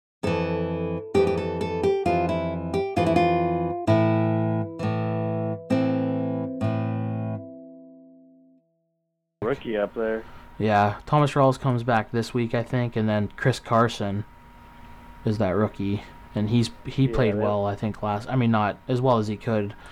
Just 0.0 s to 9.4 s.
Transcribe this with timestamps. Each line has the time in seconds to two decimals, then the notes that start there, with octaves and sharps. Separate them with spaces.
0.23 F2 E3 A4
1.14 F2 E3 G4
1.27 G4
1.37 A4
1.61 A4
1.83 G4
2.06 F2 E3 F4
2.29 E4
2.74 G4
2.96 F2 E3 F4
3.06 E4
3.16 F4
3.87 A2 E3 E4
4.79 A2 E3
5.70 A2 E3 C4
6.61 A2 E3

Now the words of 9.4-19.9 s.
that rookie up there. Yeah, Thomas Rawls comes back this week, I think, and then Chris Carson is that rookie, and he's he Yeah, played well, I think last. I mean, not as well as he could,